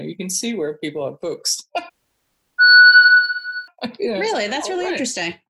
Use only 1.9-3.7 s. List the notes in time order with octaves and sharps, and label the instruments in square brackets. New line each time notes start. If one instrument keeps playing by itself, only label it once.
[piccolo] F#6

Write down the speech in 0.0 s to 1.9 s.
you can see where people have books.